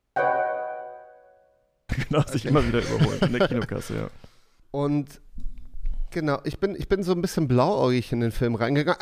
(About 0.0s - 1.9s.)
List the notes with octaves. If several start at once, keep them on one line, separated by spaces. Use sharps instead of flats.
B4 C#5 D#5 F#5 G5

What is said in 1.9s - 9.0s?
Genau, okay. sich immer wieder überholen in der Kinokasse, ja. Und Genau, ich bin, ich bin so ein bisschen blauäugig in den Film reingegangen.